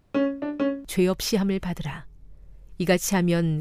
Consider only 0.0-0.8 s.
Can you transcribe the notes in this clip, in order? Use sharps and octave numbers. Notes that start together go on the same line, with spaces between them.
C#4
D4
C#4